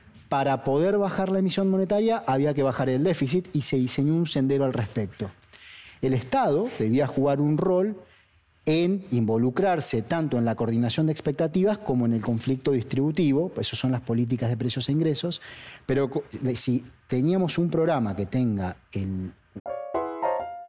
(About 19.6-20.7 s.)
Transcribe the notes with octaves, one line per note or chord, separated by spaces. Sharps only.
C#5 D5 F5
E4 G#4 B4 E5 F#5 C6
C5 C#5 D#5 F5 A5 A#5
F5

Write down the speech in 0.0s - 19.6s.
para poder bajar la emisión monetaria había que bajar el déficit y se diseñó un sendero al respecto. El Estado debía jugar un rol en involucrarse tanto en la coordinación de expectativas como en el conflicto distributivo, pues eso son las políticas de precios e ingresos, pero si teníamos un programa que tenga el,